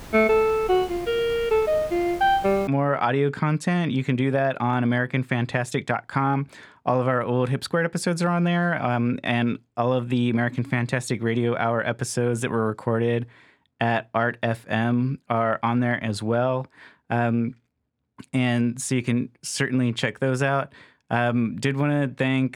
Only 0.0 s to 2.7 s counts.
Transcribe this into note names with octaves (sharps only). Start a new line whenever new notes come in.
A3
A4
F#4
F4
A#4
A4
D#5
F4
G5
G3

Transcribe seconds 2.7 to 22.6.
more audio content, you can do that on AmericanFantastic.com. All of our old Hip Squared episodes are on there, um, and all of the American Fantastic Radio Hour episodes that were recorded at Art FM are on there as well. Um, and so you can certainly check those out. Um, did want to thank